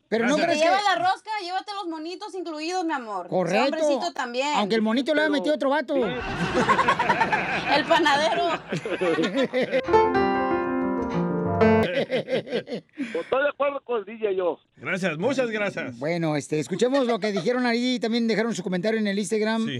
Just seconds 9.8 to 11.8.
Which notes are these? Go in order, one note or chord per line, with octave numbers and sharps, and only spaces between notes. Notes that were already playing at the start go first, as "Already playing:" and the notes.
Already playing: C5
F4
A4
C4
G4
G3
C5
F4
C4
G3
A#3
F3
D3
G2
A3 A#3